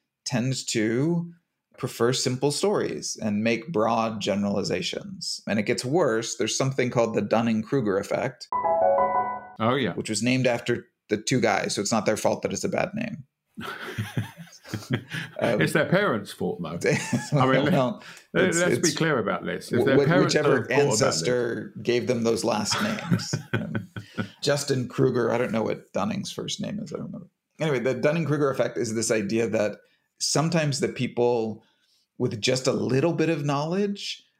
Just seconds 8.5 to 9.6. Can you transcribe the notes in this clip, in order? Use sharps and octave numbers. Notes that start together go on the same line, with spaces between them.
B5
E5 G#5
C#5 F#5
F#5 B5
F#5 B5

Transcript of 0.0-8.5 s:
tend to prefer simple stories and make broad generalizations. And it gets worse. There's something called the Dunning Kruger effect.